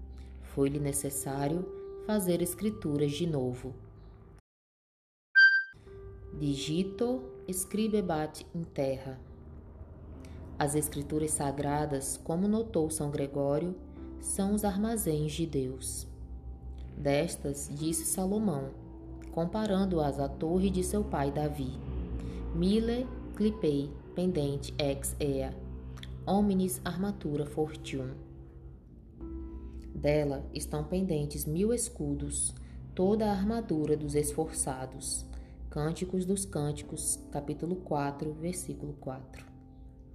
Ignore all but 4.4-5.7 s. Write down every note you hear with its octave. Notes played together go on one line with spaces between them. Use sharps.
G6